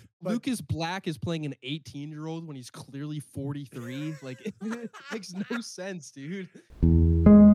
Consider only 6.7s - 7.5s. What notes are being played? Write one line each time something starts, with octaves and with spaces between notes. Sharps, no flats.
E2
G#3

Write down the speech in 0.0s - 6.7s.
But- Lucas Black is playing an 18-year-old when he's clearly 43. like it makes no sense, dude.